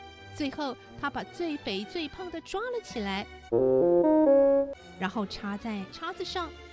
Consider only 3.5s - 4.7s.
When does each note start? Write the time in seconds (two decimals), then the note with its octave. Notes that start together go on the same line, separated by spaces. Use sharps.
3.52 A#2
3.59 C3
3.82 F3
4.03 D#4
4.26 C#4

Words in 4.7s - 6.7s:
然后插在叉子上。